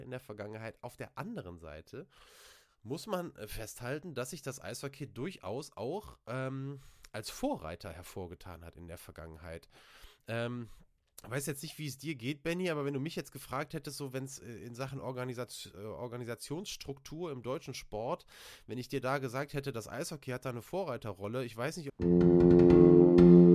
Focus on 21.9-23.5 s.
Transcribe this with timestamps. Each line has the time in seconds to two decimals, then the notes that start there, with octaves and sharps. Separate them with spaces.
22.01 F2 F3
22.21 E3
22.40 E3
22.51 D#3
22.59 D3
22.70 D#3
23.18 F3